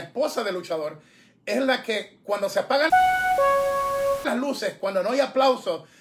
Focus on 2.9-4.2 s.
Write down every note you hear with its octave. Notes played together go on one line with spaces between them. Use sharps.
F#5
C#5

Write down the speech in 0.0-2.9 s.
esposa del luchador, es la que cuando se apagan